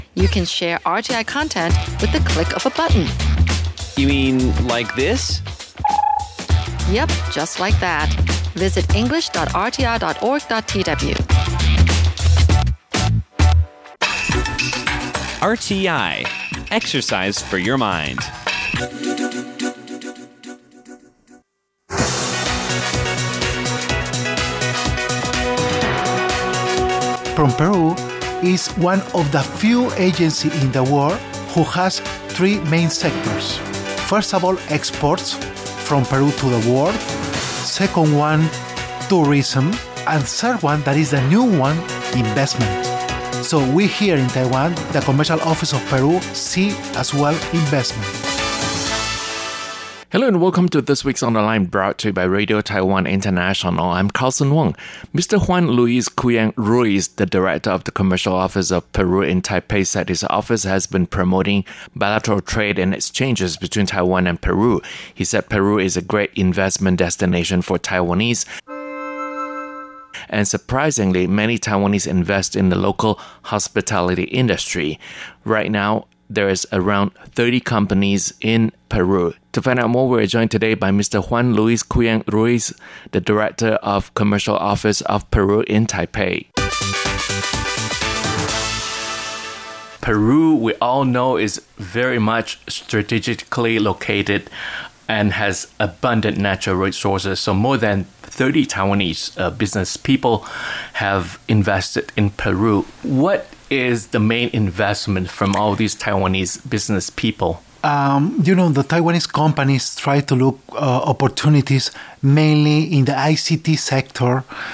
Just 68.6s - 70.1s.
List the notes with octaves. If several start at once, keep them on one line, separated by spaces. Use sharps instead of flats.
D4 C5 E6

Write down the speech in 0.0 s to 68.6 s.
You can share RTI content with the click of a button. You mean like this? Yep, just like that. Visit english.rti.org.tw. RTI Exercise for Your Mind. From Peru is one of the few agencies in the world who has three main sectors. First of all, exports from Peru to the world. Second one, tourism. And third one, that is the new one, investment. So we here in Taiwan, the Commercial Office of Peru, see as well investment. Hello and welcome to this week's On the Line brought to you by Radio Taiwan International. I'm Carlson Wong. Mr. Juan Luis Cuyang Ruiz, the director of the Commercial Office of Peru in Taipei, said his office has been promoting bilateral trade and exchanges between Taiwan and Peru. He said Peru is a great investment destination for Taiwanese,